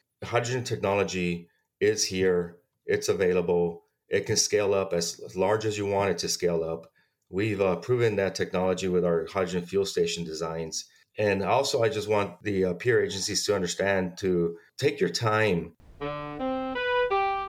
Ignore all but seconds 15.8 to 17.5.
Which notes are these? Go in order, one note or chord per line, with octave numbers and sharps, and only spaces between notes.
D3
C4
B4
G4